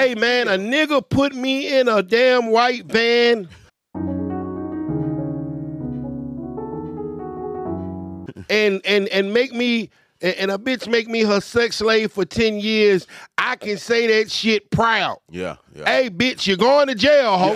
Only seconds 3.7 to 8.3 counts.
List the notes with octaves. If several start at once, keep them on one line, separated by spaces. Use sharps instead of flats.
F#2 E3 D#4
C#4
G#4
F#4
F#4
D#4
D#4
D#2 C#3 E3 D#4
D#4
C#4
C#2 B2 B3
C#4
E4
F#4
A4
E2 D#3 A4
G#4
F#4
F#4
G#4
F#4
F#2 E3 E4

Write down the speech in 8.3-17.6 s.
and and and make me and a bitch make me her sex slave for 10 years. I can say that shit proud. Yeah, yeah. Hey, bitch, you're going to jail, ho.